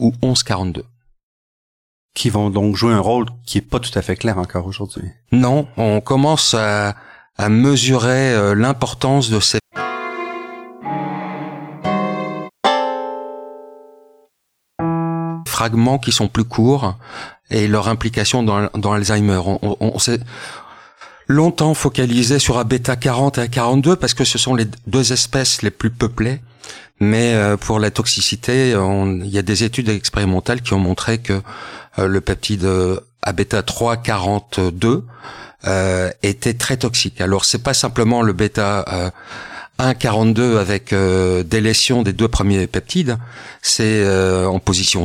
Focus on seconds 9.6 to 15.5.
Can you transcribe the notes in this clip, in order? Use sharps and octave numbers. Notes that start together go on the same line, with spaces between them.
A3 B3 F4 F#4 F6 G#6
D3 D#3 F#3 G#5
D#3 F#3 G3 F#4 C5 D#5 G7
C4 G#4 A4 D5 A5
E3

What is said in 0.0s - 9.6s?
ou 11,42. Qui vont donc jouer un rôle qui est pas tout à fait clair encore aujourd'hui. Non, on commence à, à mesurer euh, l'importance de ces